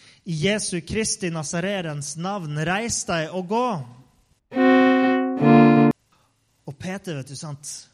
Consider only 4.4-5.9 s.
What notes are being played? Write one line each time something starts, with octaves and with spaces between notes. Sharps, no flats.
C4 F#4
D3 A#3 F4